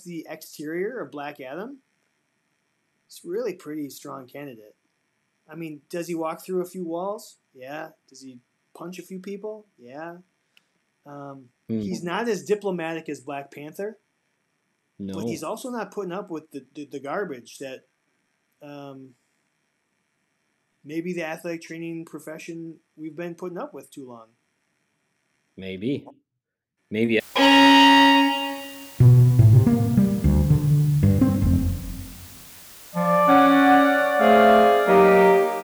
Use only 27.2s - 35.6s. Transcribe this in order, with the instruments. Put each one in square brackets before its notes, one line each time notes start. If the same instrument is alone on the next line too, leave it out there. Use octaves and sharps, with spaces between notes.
[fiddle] C#4 A#5
[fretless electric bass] B2
A2
C3
A#3
G3
D2
D3
G2
C4
F1
[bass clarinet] F3 [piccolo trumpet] D5
[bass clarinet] C#4 [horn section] C#5 F#5
[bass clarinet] A3 [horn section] C4 G#4 F5
[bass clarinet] F#3 [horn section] A#3 D#4 [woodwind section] G4